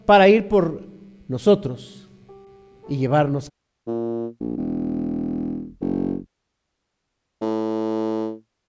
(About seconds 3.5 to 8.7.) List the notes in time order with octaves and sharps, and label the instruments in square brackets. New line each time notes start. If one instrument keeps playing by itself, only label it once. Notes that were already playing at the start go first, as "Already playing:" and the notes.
[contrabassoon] A#2
A#1
E1
F#1
A2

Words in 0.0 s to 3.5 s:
para ir por nosotros y llevarnos